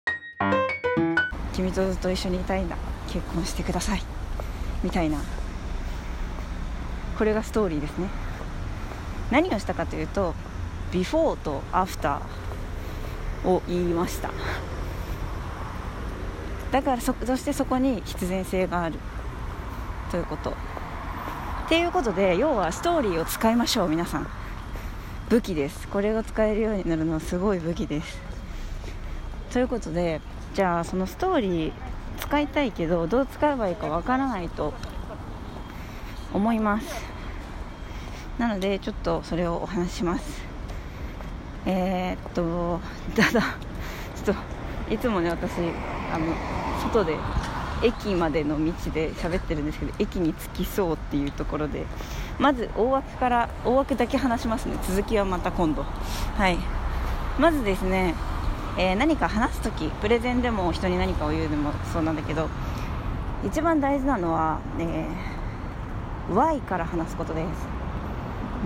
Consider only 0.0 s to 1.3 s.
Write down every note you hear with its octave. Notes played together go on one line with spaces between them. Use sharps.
A#6
G2
C5
C#7
B4
E3
F#6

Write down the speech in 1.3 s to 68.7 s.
君とずっと一緒にいたいんだ。結婚してください。みたいな。これがストーリーですね。何をしたかというとビフォーとアフターを言いました。だからそそしてそこに必然性がある。ということ。っていうことで要はストーリーを使いましょう皆さん。武器です。これが使えるようになるのはすごい武器です。ということでじゃあそのストーリー使いたいけどどう使えばいいかわからないと思います。なのでちょっとそれをお話します。えー、っとただちょっといつもね私あの外で駅までの道で喋ってるんですけど駅に着きそうっていうところでまず大枠から大枠だけ話しますね。続きはまた今度。はい。まずですね、えー、何か話す時プレゼンでも人に何かを言うでもそうなんだけど 一番大事なのは、えー、Y から話すことです。